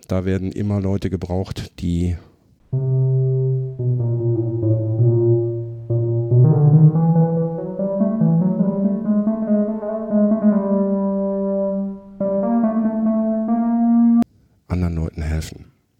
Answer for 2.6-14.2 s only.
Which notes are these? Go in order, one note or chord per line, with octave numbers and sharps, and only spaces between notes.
C3
B2
A#2
A#2
A2
A#2
A2
B2
A#2
A#2
B2
D#3
D3
D#3
E3
E3
E3
F#3
G3
A3
E3
F#3
G#3
G3
A3
G#3
A3
A3
G#3
A3
G#3
A3
G#3
A3
G#3
G3
G3
A#3
A3
A3
A3
A#3